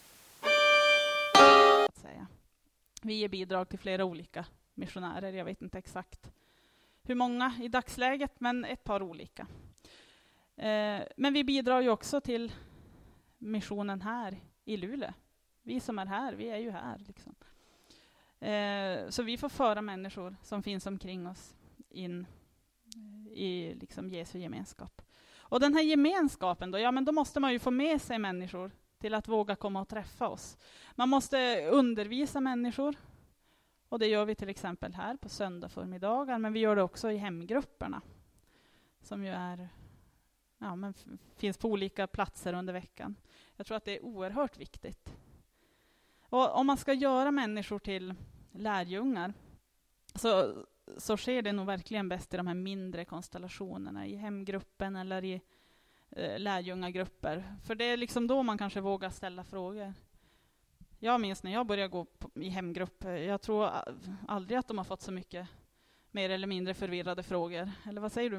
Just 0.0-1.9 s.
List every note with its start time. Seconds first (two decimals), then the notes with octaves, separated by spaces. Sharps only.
0.45 D5 D6 G6
1.35 C#4 G4 G#4 D#5 F5